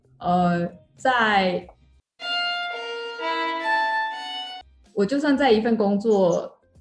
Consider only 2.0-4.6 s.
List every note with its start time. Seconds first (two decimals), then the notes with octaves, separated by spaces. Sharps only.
2.21 F5
2.72 A#4
3.20 E4
3.61 A5
4.12 F#5